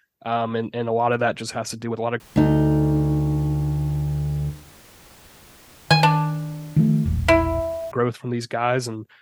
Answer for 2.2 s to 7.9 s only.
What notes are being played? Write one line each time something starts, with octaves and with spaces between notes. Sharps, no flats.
D2 D#4
D#3 G#5
D4
D#3 F3 A3
E1 A#1
E4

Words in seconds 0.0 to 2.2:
um, and and a lot of that just has to do with a lot of